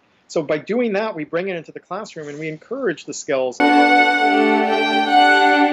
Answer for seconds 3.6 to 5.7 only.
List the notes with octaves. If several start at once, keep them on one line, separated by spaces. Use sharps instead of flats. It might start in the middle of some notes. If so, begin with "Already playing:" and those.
Already playing: B3 D4 F#4 A4 F#5
A3 D4 G4
G5
D4 G4 F#5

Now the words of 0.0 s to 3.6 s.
So by doing that, we bring it into the classroom and we encourage the skills